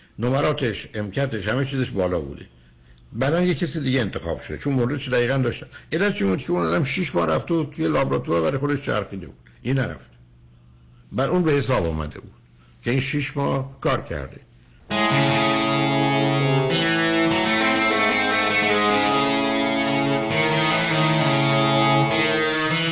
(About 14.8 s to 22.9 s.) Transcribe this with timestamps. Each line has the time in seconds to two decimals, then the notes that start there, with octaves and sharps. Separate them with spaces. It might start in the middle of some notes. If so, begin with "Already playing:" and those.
14.91 A2 G#3
15.11 C#3
15.31 C#3
16.11 A2
16.41 C3
16.71 A2 E3
17.31 F#3
17.45 A3
17.60 C4
17.75 C4
17.90 G#2 A3
18.10 C4
18.31 A3
18.50 A3
18.62 A3
18.70 G#3
18.90 C#3
19.10 A2
20.30 D#3
20.50 D#3
20.70 E3
20.90 A2 D#3
21.20 C#3
22.11 D#3
22.70 E3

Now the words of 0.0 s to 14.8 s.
نمراتش امکتش همه چیزش بالا بوده. بعدا یه کسی دیگه انتخاب شده چون موردش دقیقا داشتم علت بود که اون آدم 6 بار رفته و توی لابراتوار برای خودش چرخیده بود این نرفت بر اون به حساب آمده بود که این 6 ماه کار کرده